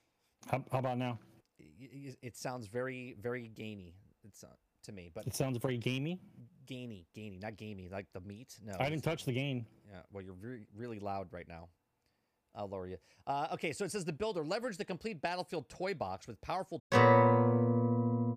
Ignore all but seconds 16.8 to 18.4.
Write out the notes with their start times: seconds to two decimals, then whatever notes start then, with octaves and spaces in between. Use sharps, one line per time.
16.92 A#2 B3 C#5